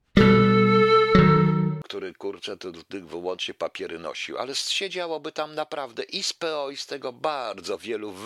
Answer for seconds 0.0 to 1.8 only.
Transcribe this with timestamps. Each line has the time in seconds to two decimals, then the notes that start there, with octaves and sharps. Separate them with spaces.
0.17 B2 G3 A4
1.15 D#3 F#3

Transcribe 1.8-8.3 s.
który kurczę tych wyłącznie papiery nosił, ale siedziałoby tam naprawdę i z PO, i z tego bardzo wielu,